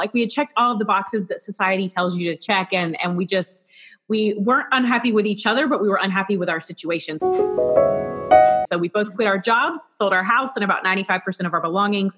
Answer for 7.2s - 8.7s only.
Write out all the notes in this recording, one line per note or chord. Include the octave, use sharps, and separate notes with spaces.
F#4
G#4
B4 D#5
D#5
C#5 E5
D#5 F#5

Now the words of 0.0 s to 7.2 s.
Like we had checked all of the boxes that society tells you to check. And, and we just, we weren't unhappy with each other, but we were unhappy with our situation.